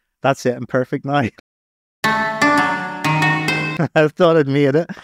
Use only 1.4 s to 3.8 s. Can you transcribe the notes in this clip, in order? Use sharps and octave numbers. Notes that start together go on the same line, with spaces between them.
A3
D4
F#3
D#3
F#4
C5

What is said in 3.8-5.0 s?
I thought I'd made it.